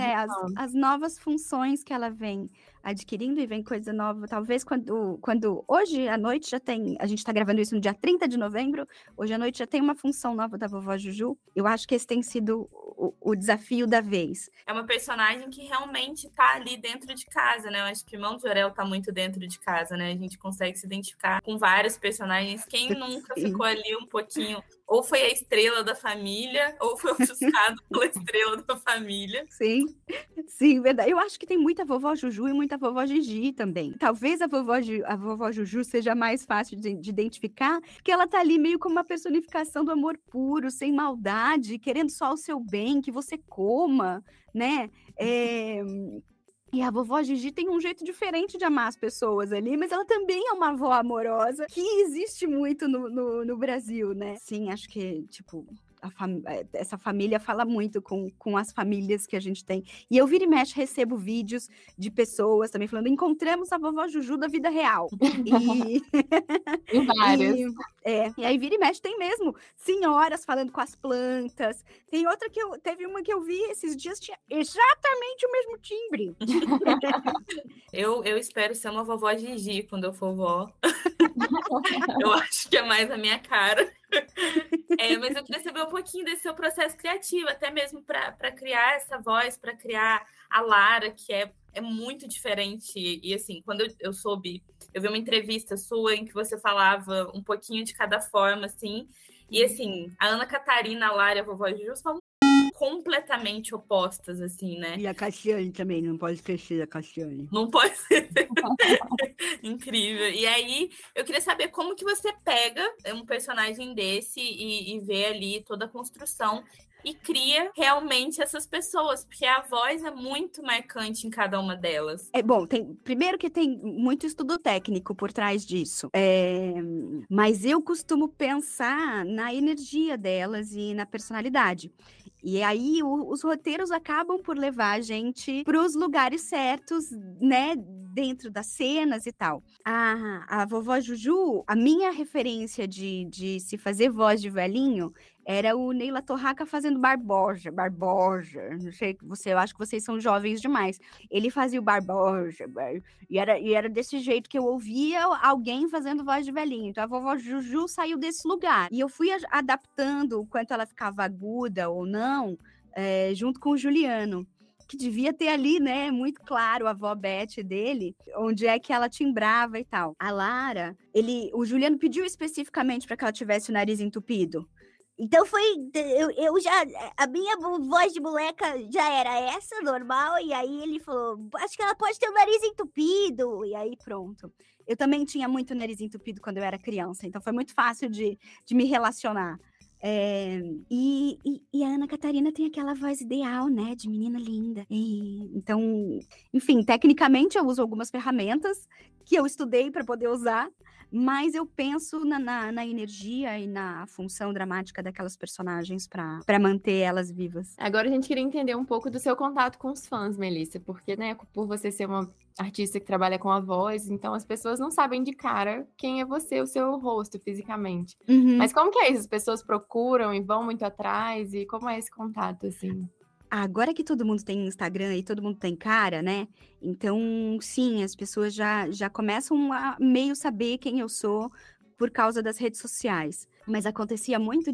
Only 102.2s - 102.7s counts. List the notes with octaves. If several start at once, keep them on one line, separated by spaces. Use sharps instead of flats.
C#4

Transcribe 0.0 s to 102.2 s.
da é, as, as novas funções que ela vem adquirindo e vem coisa nova. Talvez quando, quando hoje à noite já tem, a gente está gravando isso no dia 30 de novembro, hoje à noite já tem uma função nova da vovó Juju. Eu acho que esse tem sido o, o desafio da vez. É uma personagem que realmente está ali dentro de casa, né? Eu acho que o irmão de Orel está muito dentro de casa, né? A gente consegue se identificar com vários personagens. Quem nunca ficou ali um pouquinho ou foi a estrela da família, ou foi ofuscado pela estrela da família. Sim, sim, verdade. Eu acho que tem muita vovó Juju e muita vovó Gigi também. Talvez a vovó, a vovó Juju seja mais fácil de, de identificar, porque ela tá ali meio como uma personificação do amor puro, sem maldade, querendo só o seu bem, que você coma, né? É... E a vovó Gigi tem um jeito diferente de amar as pessoas ali, mas ela também é uma avó amorosa que existe muito no, no, no Brasil, né? Sim, acho que, tipo, fam é, essa família fala muito com, com as famílias que a gente tem. E eu vira e mexe, recebo vídeos de pessoas também falando: encontramos a vovó Juju da vida real. E, e várias. E, é, e aí vira e mexe, tem mesmo senhoras falando com as plantas. Tem outra que eu. Teve uma que eu vi esses dias, tinha exatamente o mesmo timbre. eu, eu espero ser uma vovó Gigi quando eu for vó. eu acho que é mais a minha cara. É, mas eu queria saber um pouquinho desse seu processo criativo, até mesmo para criar essa voz, para criar a Lara, que é, é muito diferente. E assim, quando eu, eu soube, eu vi uma entrevista sua em que você falava um pouquinho de cada forma, assim, e assim, a Ana Catarina, a Lara e a vovó Juju são